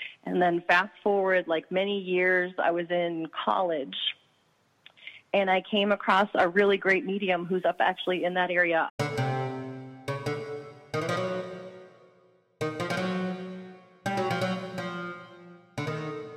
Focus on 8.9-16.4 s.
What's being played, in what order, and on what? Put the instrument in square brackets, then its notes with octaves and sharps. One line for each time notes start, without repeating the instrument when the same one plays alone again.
[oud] D3
C3
C#3
D3
D#3
E3
F3
F#3
D#3
F3
F3
F#3
G3
F#3
F3
F#3
F3
D3
D#3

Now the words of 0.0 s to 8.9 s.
And then fast forward like many years, I was in college and I came across a really great medium who's up actually in that area.